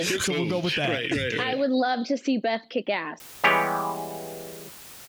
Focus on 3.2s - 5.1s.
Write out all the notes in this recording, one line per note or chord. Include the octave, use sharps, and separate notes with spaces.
E3 G3 G#3 B3 G4 C#5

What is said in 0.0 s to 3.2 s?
So we'll go with that. Right. Right. right. I would love to see Beth kick ass.